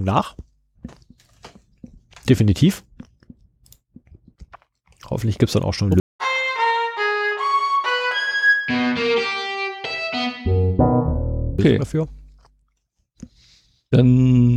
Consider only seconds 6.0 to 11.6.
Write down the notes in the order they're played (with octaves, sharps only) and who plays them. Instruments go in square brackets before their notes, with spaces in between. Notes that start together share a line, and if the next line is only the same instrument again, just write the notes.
[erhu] C5
A#4
G#4
C#6
B4
G#6
[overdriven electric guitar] B2
A#3
G4
E5
B3
[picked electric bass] F#2
B2 D#3
D#1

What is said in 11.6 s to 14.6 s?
Okay. Lösung dafür. Dann